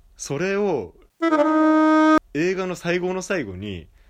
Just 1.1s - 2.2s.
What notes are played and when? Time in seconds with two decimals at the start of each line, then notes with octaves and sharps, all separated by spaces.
1.22 E4
1.30 D#4
1.38 D4
1.44 D#4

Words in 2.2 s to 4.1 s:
映画の最後の最後に